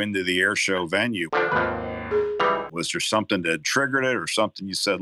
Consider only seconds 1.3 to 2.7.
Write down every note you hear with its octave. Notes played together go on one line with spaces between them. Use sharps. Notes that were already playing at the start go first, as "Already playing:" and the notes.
D3 F3 D4 A4
G#1 D#2 F3 B4
G#4
C#2 E3 G3 D#6 F7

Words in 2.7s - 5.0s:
Was there something that triggered it or something you said,